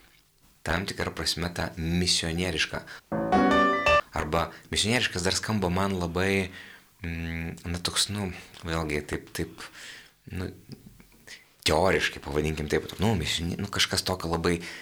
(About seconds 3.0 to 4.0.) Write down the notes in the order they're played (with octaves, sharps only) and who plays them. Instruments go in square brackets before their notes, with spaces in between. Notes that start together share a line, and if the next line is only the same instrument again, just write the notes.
[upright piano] A1
[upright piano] G3 B3 C#4 [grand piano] F#4
[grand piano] D5
[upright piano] B6
[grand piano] D5 E7